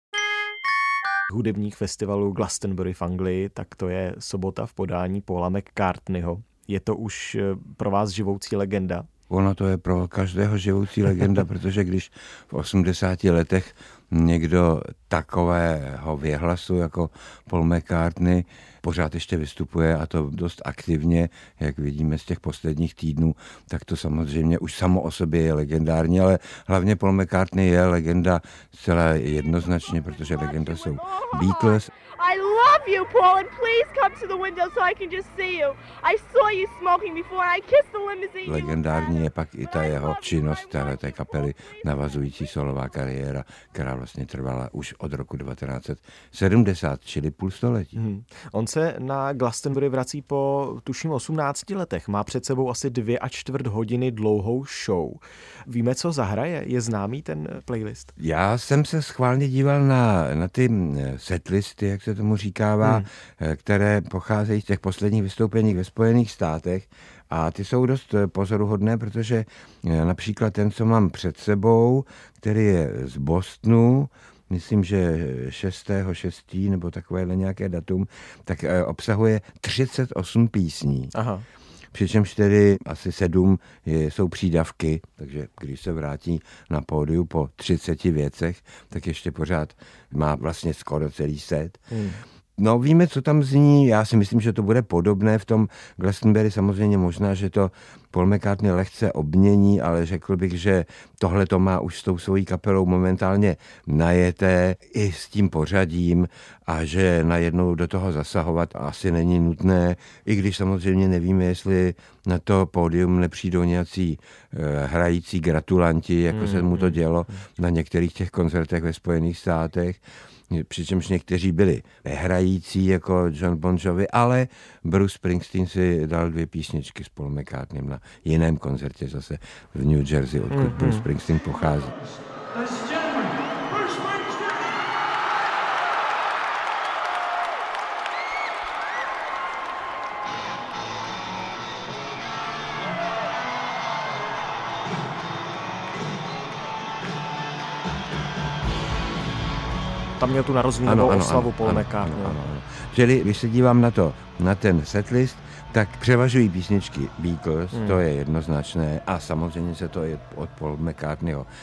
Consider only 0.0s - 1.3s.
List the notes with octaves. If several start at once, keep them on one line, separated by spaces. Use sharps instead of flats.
G#4 C7 G7
C#6 A6 A#6
G5 D6 F#6 G6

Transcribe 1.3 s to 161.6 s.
hudebních festivalů Glastonbury v Anglii, tak to je sobota v podání Paula McCartneyho. Je to už eh, pro vás živoucí legenda? Ono to je pro každého živoucí legenda, protože když v 80 letech někdo takového věhlasu jako Paul McCartney pořád ještě vystupuje a to dost aktivně, jak vidíme z těch posledních týdnů, tak to samozřejmě už samo o sobě je legendární, ale hlavně Paul McCartney je legenda zcela jednoznačně, protože legenda jsou Beatles. I love you, Paul, and please come to the window so I can just see you. I saw you smoking before and I kissed the limousine. Legendární je pak i ta jeho činnost té kapely, navazující solová kariéra, která vlastně trvala už od roku 1970, čili půl století. Hmm. On se na Glastonbury vrací po tuším 18 letech. Má před sebou asi dvě a čtvrt hodiny dlouhou show. Víme, co zahraje? Je známý ten playlist? Já jsem se schválně díval na, na ty setlisty, jak se tomu říkává, hmm. které pocházejí z těch posledních vystoupení ve Spojených státech a ty jsou dost pozoruhodné, protože například ten, co mám před sebou, který je z Bostonu, myslím, že 6. 6. nebo takovéhle nějaké datum, tak eh, obsahuje 38 písní. Aha. Přičemž tedy asi sedm je, jsou přídavky, takže když se vrátí na pódiu po 30 věcech, tak ještě pořád má vlastně skoro celý set. Hmm. No víme, co tam zní, já si myslím, že to bude podobné v tom Glastonbury, samozřejmě možná, že to Paul McCartney lehce obmění, ale řekl bych, že tohle to má už s tou svojí kapelou momentálně najeté i s tím pořadím a že najednou do toho zasahovat asi není nutné, i když samozřejmě nevíme, jestli na to pódium nepřijdou nějací eh, hrající gratulanti, jako hmm, se mu to hmm, dělo hmm. na některých těch koncertech ve Spojených státech přičemž někteří byli nehrající jako John Bon Jovi, ale Bruce Springsteen si dal dvě písničky s Paul McCartneym na jiném koncertě zase v New Jersey, odkud mm-hmm. Bruce Springsteen pochází. tam měl tu narozeninovou oslavu Paul McCartney. Ano, ano, ano. Čili, když se dívám na to, na ten setlist, tak převažují písničky Beatles, hmm. to je jednoznačné a samozřejmě se to i od Paul McCartneyho